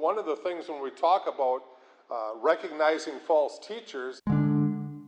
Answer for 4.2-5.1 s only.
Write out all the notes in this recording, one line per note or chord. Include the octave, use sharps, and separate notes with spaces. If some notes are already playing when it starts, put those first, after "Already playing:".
D3 G#3 D4